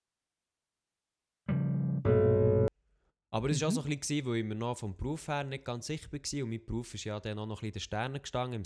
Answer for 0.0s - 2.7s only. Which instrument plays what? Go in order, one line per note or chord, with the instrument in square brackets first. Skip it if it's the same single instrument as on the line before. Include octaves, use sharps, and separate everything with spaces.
[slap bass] C#3 F3 G3
[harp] B1 [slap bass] G2 A#2